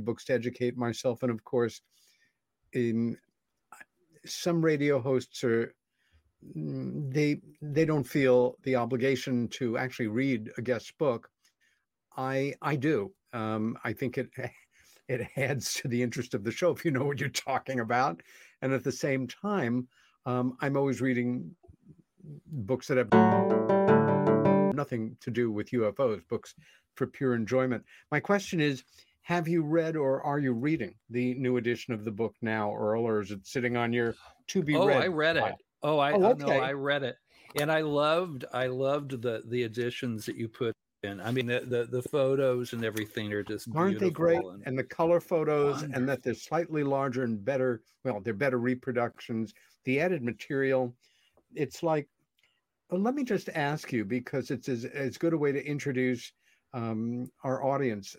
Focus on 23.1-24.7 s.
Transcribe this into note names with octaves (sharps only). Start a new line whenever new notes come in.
A2 F#3 F#4
G3
A2
G3
A2 D3 D4
G3
A2
G3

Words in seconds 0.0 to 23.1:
books to educate myself. And of course, in some radio hosts are mm, they they don't feel the obligation to actually read a guest book. I I do. Um, I think it it adds to the interest of the show if you know what you're talking about, and at the same time, um, I'm always reading books that have